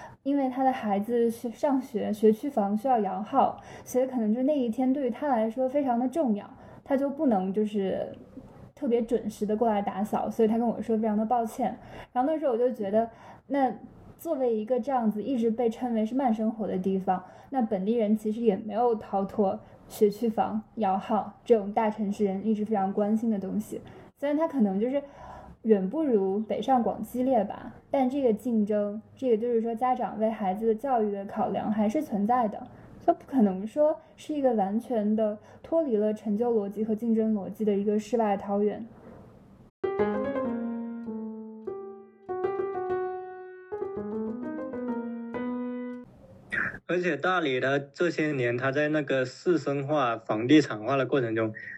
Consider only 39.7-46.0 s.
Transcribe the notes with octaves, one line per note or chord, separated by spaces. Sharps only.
G4
G#3 G#4
C4 C5
C#4 C#5
C4 C5
A#3 A#4
A3 A4
G4
F#4
G4
G4
F#4
F#4
G#4
G4
G#3 G#4
A3 A4
B3 B4
D#4 D#5
C4 C5
B3 B4
A#3 A#4
B3 B4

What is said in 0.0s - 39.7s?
因为他的孩子上学，学区房需要摇号，所以可能就那一天对于他来说非常的重要，他就不能就是特别准时的过来打扫，所以他跟我说非常的抱歉。然后那时候我就觉得，那作为一个这样子一直被称为是慢生活的地方，那本地人其实也没有逃脱。学区房摇号这种大城市人一直非常关心的东西，虽然它可能就是远不如北上广激烈吧，但这个竞争，这个就是说家长为孩子的教育的考量还是存在的，它不可能说是一个完全的脱离了成就逻辑和竞争逻辑的一个世外桃源。